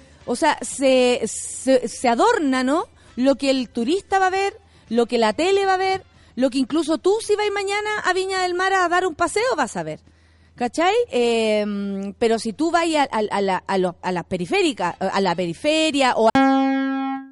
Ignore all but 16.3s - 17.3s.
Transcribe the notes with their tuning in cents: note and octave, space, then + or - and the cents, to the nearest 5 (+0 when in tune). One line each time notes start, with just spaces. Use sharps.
C4 +45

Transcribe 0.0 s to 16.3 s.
O sea, se, se, se adorna, ¿no? Lo que el turista va a ver, lo que la tele va a ver, lo que incluso tú si vas mañana a Viña del Mar a dar un paseo vas a ver. ¿Cachai? Eh, pero si tú vas a, la, a, a las periféricas, a la periferia o